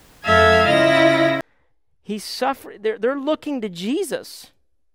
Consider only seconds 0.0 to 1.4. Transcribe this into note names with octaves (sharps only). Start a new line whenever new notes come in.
F2 G#3 A4 E5 F5 G#6
C#3 E4 F4 D#5 A#6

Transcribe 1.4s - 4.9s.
He suffered, they're, they're looking to Jesus.